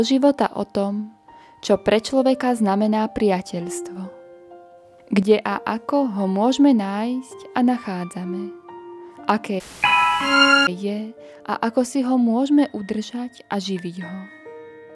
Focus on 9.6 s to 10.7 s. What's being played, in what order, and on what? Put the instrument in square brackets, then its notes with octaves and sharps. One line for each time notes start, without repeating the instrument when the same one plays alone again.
[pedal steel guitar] G#5 B5 E6
[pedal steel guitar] C#4 C6 [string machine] F6